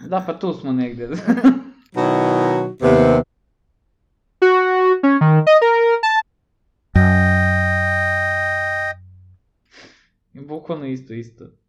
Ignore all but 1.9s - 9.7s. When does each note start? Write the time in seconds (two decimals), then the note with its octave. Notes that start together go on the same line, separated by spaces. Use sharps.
1.95 B2 D#3 F#3 D#4 E4 F#4
2.82 D#2 C3 B3
4.42 F#4
5.03 C#4
5.21 D#3
5.47 D#5
5.62 A#4
6.03 A5
6.95 F#2 D#5 G5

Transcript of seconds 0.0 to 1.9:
Da, pa tu smo negde.